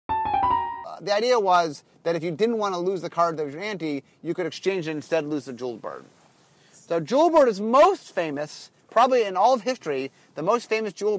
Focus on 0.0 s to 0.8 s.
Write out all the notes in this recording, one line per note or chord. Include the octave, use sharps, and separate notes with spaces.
A5
G#5
G5
B5
A#5